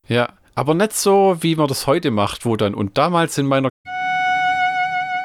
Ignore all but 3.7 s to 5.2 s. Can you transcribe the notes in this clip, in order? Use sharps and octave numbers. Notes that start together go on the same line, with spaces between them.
F#5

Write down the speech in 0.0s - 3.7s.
Ja, aber nicht so, wie man das heute macht, wo dann und damals in meiner